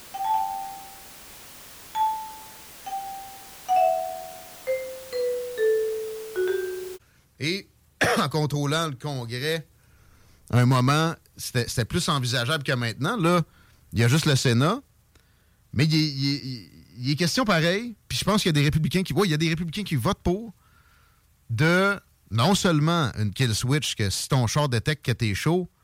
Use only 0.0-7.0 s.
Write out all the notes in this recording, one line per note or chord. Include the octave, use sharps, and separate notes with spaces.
G5
A5
G5
A5
G5
F#5
E5
C5
B4
A4
F#4
G4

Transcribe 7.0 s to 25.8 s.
Et en contrôlant le Congrès, à un moment, c'était plus envisageable que maintenant. Là, il y a juste le Sénat. Mais il il il est- question pareil. Puis je pense qu'il y a des républicains qui. Ouais, il y a des républicains qui votent pour de non seulement une kill switch, que si ton char détecte que t'es chaud,